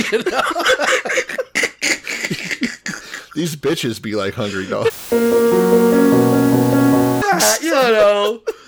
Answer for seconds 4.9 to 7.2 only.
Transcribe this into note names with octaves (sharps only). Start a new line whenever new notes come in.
A#3
A#3
F#3
A#3
C#4
B2
C#4
B2
C#4
B2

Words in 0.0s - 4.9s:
you know. These bitches be like hungry dogs.